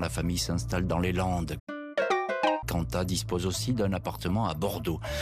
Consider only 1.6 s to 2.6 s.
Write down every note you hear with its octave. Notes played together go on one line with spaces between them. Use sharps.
D4
A#4 C5 C#5 E5
F#4 G5 D6 A#6
B4 C5 E5
D#4 C5 G5 G#5 A#5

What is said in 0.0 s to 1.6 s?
La famille s'installe dans les Landes.